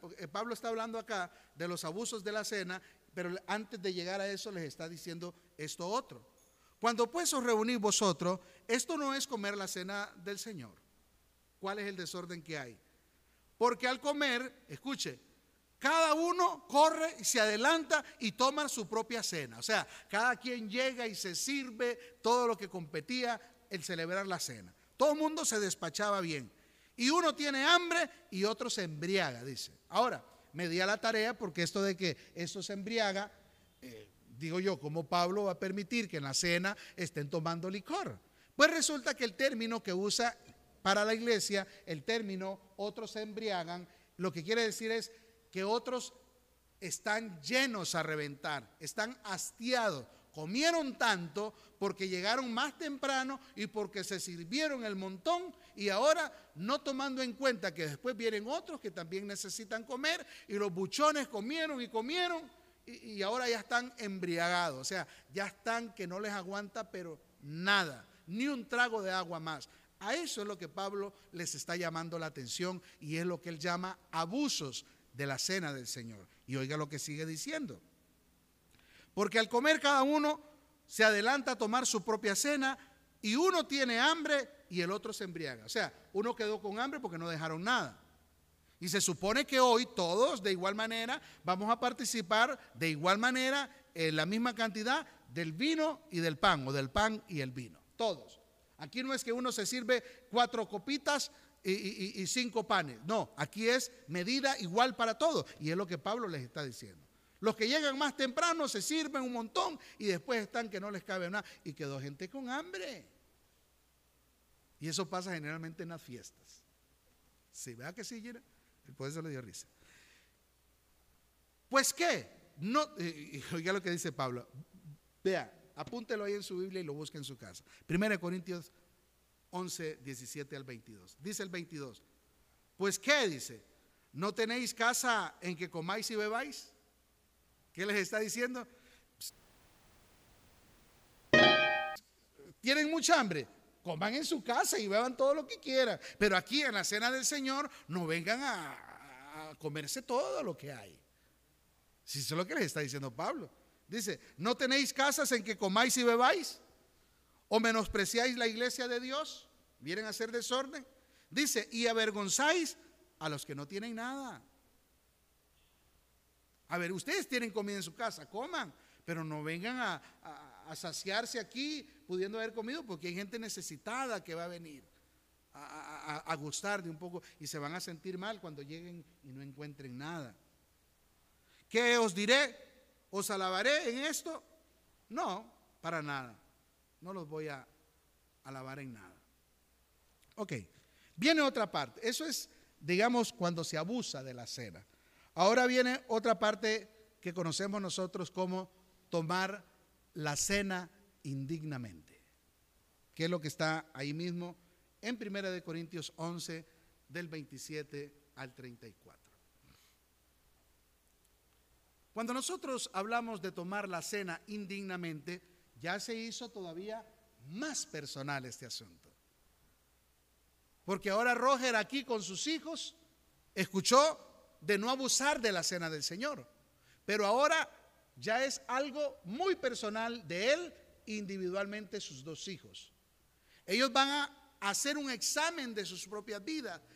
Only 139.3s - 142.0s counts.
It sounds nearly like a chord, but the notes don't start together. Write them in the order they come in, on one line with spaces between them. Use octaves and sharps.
D#5 G#5 G5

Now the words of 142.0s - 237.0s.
Tienen mucha hambre, coman en su casa y beban todo lo que quieran. Pero aquí en la cena del Señor no vengan a, comerse todo lo que hay. Si es lo que les está diciendo Pablo. Dice, ¿no tenéis casas en que comáis y bebáis? ¿O menospreciáis la iglesia de Dios? ¿Vienen a hacer desorden? Dice, y avergonzáis a los que no tienen nada. A ver, ustedes tienen comida en su casa, coman pero no vengan a, saciarse aquí pudiendo haber comido porque hay gente necesitada que va a venir a, gustar de un poco y se van a sentir mal cuando lleguen y no encuentren nada. ¿Qué os diré? ¿Os alabaré en esto? No, para nada. No los voy a alabar en nada. Ok, viene otra parte. Eso es, digamos, cuando se abusa de la cena. Ahora viene otra parte que conocemos nosotros como tomar la cena indignamente, que es lo que está ahí mismo en 1 Corintios 11, del 27 al 34. Cuando nosotros hablamos de tomar la cena indignamente, ya se hizo todavía más personal este asunto. Porque ahora Roger aquí con sus hijos escuchó de no abusar de la cena del Señor. Pero ahora ya es algo muy personal de él individualmente sus dos hijos. Ellos van a hacer un examen de sus propias vidas